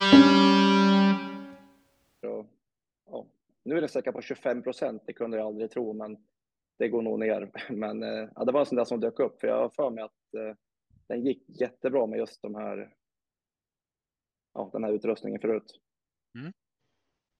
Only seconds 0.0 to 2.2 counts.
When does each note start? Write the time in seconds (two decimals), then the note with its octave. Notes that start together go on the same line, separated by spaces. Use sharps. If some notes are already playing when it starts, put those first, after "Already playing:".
Already playing: G3
0.12 C#4